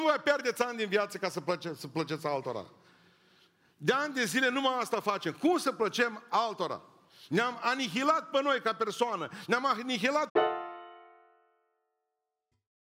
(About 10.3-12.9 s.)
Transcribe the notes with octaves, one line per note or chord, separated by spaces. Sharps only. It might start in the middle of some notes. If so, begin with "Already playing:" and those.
F4 A4 D#5 F#5